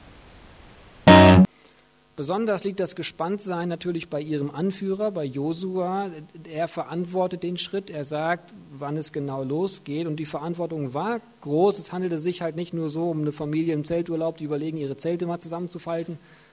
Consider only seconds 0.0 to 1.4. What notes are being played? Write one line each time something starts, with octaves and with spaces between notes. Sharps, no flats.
F#2 D#4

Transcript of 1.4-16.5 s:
Besonders liegt das Gespanntsein natürlich bei ihrem Anführer, bei Josua. Er verantwortet den Schritt, er sagt, wann es genau losgeht. Und die Verantwortung war groß. Es handelte sich halt nicht nur so um eine Familie im Zelturlaub, die überlegen, ihre Zelte mal zusammenzufalten.